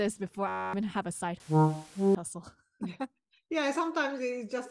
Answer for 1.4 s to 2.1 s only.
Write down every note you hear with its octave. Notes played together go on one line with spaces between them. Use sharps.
D#3
G3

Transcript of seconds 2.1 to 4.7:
hustle. yeah sometimes it's just